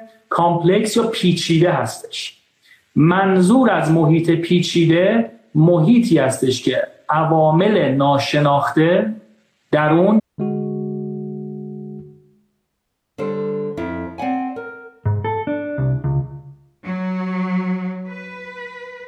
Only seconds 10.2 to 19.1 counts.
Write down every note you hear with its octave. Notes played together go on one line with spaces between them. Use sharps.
D3 G#3 F#4
D3 G3 A4 C5
F2 E4
C4 D5 F#5 G#5
A#4
G#2
A4
D4
C2
C#2
F#3
B4